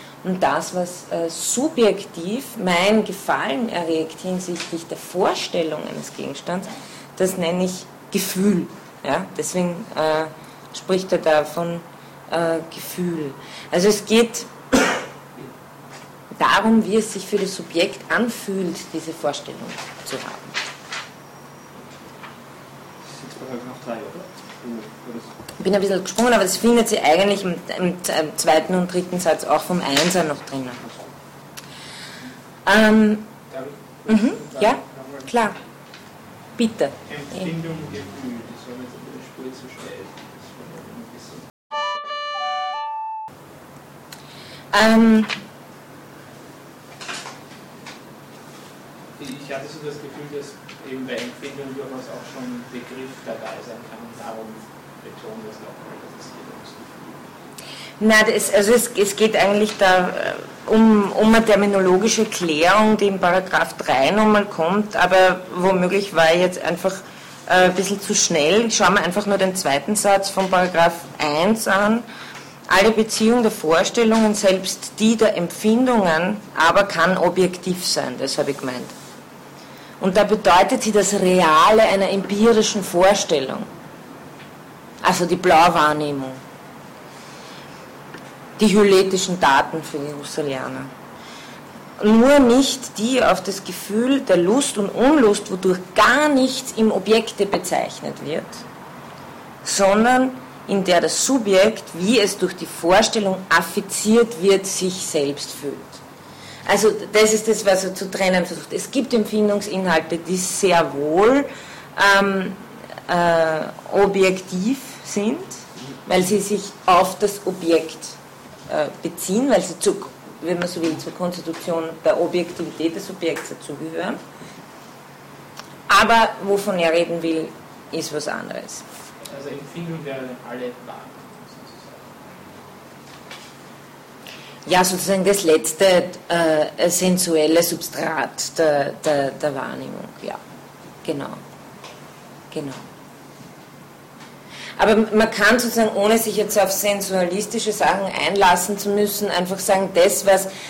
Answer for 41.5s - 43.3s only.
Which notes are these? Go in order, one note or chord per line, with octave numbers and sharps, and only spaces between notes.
D5 A5
B5
D5
G5
F#5
A5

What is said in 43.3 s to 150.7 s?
Ähm, ich hatte so das Gefühl, dass eben bei Empfindung durchaus auch schon Begriff dabei sein kann und darum betont das nochmal, dass es hier Nein, das, also es, es, geht eigentlich da äh, um, um eine terminologische Klärung, die in Paragraph 3 nochmal kommt, aber womöglich war ich jetzt einfach äh, ein bisschen zu schnell. Schauen wir einfach nur den zweiten Satz von Paragraph 1 an. Alle Beziehung der Vorstellungen, selbst die der Empfindungen, aber kann objektiv sein, das habe ich gemeint. Und da bedeutet sie das Reale einer empirischen Vorstellung, also die Blauwahrnehmung, die hyletischen Daten für die Husserlianer. Nur nicht die auf das Gefühl der Lust und Unlust, wodurch gar nichts im Objekte bezeichnet wird, sondern in der das Subjekt, wie es durch die Vorstellung affiziert wird, sich selbst fühlt. Also das ist das, was er zu trennen versucht. Es gibt Empfindungsinhalte, die sehr wohl ähm, äh, objektiv sind, weil sie sich auf das Objekt beziehen, weil sie, zu, wenn man so will, zur Konstitution der Objektivität des Objekts dazugehören. Aber wovon er reden will, ist was anderes. Also Empfindung wäre alle wahr. Ja, sozusagen das letzte äh, sensuelle Substrat der, der, der Wahrnehmung, ja, genau, genau. Aber man kann sozusagen, ohne sich jetzt auf sensualistische Sachen einlassen zu müssen, einfach sagen, das, was